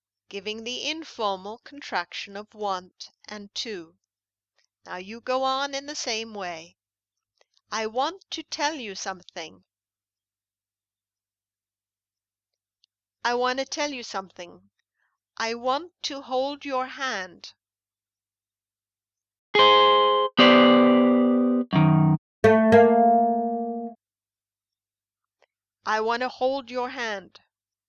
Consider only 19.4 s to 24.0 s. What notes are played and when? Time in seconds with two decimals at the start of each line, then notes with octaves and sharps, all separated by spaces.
19.55 G#4 C5
20.39 B3 G4 C5 D5
21.73 F#2 D#3
22.44 A3
22.72 A#3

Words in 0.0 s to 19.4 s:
giving the informal contraction of want and to. Now you go on in the same way. I want to tell you something. I want to tell you something. I want to hold your hand.